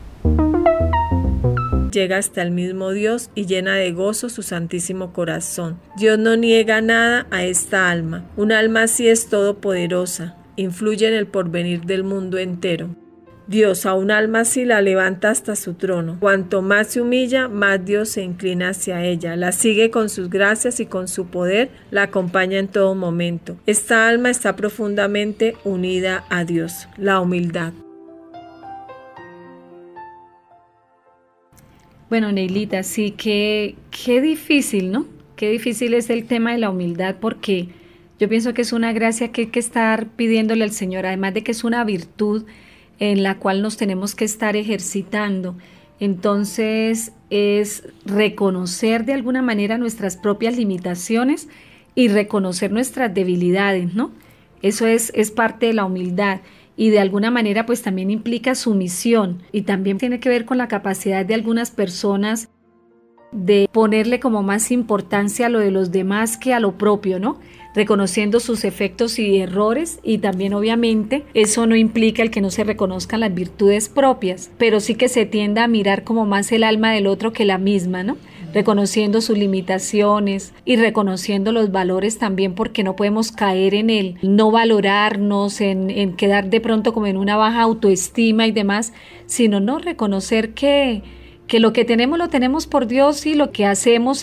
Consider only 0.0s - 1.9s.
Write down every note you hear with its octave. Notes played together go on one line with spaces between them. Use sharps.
D#2
D#4
F4
E5
E2
A#5
F2
C2
B2
E6
C2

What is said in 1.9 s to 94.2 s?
llega hasta el mismo Dios y llena de gozo su santísimo corazón. Dios no niega nada a esta alma. Un alma así es todopoderosa, influye en el porvenir del mundo entero. Dios a un alma así la levanta hasta su trono. Cuanto más se humilla, más Dios se inclina hacia ella, la sigue con sus gracias y con su poder la acompaña en todo momento. Esta alma está profundamente unida a Dios, la humildad. Bueno, Neilita, sí que qué difícil, ¿no? Qué difícil es el tema de la humildad porque yo pienso que es una gracia que hay que estar pidiéndole al Señor, además de que es una virtud en la cual nos tenemos que estar ejercitando. Entonces es reconocer de alguna manera nuestras propias limitaciones y reconocer nuestras debilidades, ¿no? Eso es, es parte de la humildad y de alguna manera pues también implica sumisión y también tiene que ver con la capacidad de algunas personas de ponerle como más importancia a lo de los demás que a lo propio, ¿no? reconociendo sus efectos y errores y también obviamente eso no implica el que no se reconozcan las virtudes propias, pero sí que se tienda a mirar como más el alma del otro que la misma, ¿no? reconociendo sus limitaciones y reconociendo los valores también porque no podemos caer en el no valorarnos, en, en quedar de pronto como en una baja autoestima y demás, sino no reconocer que que lo que tenemos lo tenemos por Dios y lo que hacemos